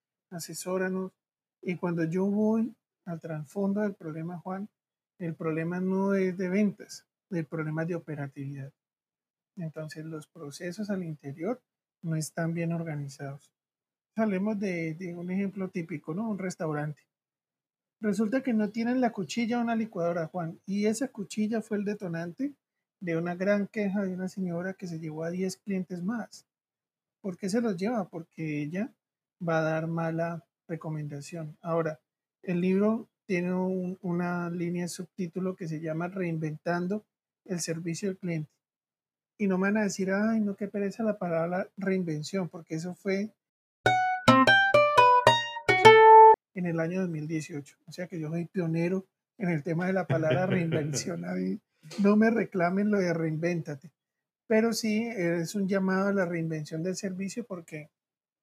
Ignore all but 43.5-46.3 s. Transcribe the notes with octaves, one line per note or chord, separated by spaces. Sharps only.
F#5
C4
G5
D5
B4
A#5
F#4
A4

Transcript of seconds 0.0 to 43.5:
asesóranos. Y cuando yo voy al trasfondo del problema, Juan, el problema no es de ventas, el problema es de operatividad. Entonces los procesos al interior no están bien organizados. Hablemos de, de, un ejemplo típico, ¿no? Un restaurante. Resulta que no tienen la cuchilla o una licuadora, Juan, y esa cuchilla fue el detonante de una gran queja de una señora que se llevó a 10 clientes más. ¿Por qué se los lleva? Porque ella va a dar mala recomendación. Ahora, el libro tiene una línea subtítulo que se llama Reinventando el servicio al cliente. Y no me van a decir, ay, no, qué pereza la palabra reinvención, porque eso fue